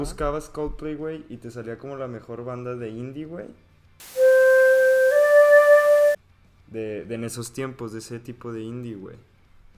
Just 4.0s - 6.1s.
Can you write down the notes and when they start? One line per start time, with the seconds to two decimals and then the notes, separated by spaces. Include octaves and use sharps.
4.16 C5
5.11 D5